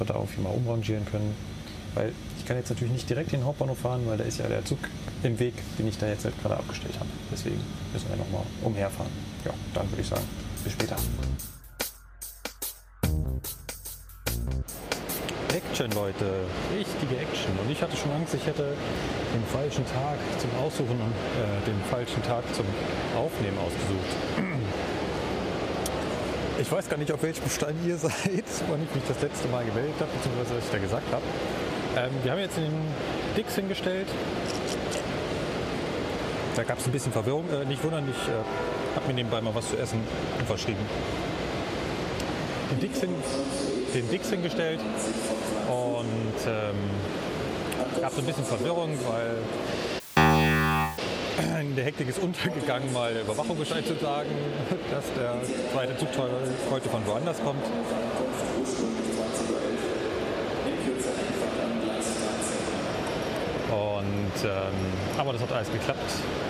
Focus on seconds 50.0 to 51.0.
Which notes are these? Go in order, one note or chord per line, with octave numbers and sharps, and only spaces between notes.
D#2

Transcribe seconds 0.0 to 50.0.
wir da auf jeden Fall umrangieren können. Weil ich kann jetzt natürlich nicht direkt in den Hauptbahnhof fahren, weil da ist ja der Zug im Weg, den ich da jetzt halt gerade abgestellt habe. Deswegen müssen wir nochmal umherfahren. Ja, dann würde ich sagen, bis später. Action, Leute. Richtige Action. Und ich hatte schon Angst, ich hätte den falschen Tag zum Aussuchen und äh, den falschen Tag zum Aufnehmen ausgesucht. Ich weiß gar nicht, auf welchem Stein ihr seid, wann ich mich das letzte Mal gemeldet habe, beziehungsweise was ich da gesagt habe. Ähm, wir haben jetzt den Dix hingestellt. Da gab es ein bisschen Verwirrung. Äh, nicht wundern, ich äh, habe mir nebenbei mal was zu essen verschrieben. Den Dix, hin, den Dix hingestellt und ähm, gab so ein bisschen Verwirrung, weil